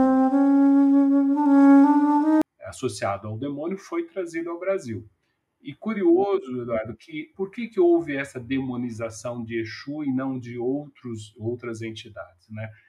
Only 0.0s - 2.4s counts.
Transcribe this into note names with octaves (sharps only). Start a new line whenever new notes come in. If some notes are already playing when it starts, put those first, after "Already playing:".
Already playing: C4
C#4
D4
C#4
D4
D#4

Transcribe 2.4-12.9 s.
associado ao demônio foi trazido ao Brasil. E curioso, Eduardo, que por que, que houve essa demonização de Exu e não de outros, outras entidades, né?